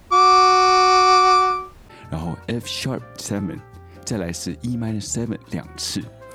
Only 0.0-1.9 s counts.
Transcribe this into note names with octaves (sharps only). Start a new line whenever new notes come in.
F#4 D6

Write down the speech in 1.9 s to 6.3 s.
然后 F sharp seven，再来是 E minor seven 两次，